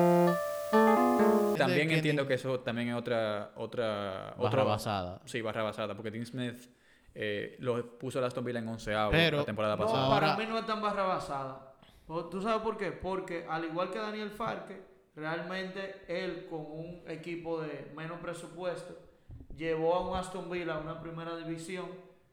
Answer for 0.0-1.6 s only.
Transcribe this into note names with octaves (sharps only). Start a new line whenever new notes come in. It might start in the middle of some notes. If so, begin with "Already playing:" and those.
Already playing: F3 E5
D5
A3 D5
G#4
B3 F4
G#3 A3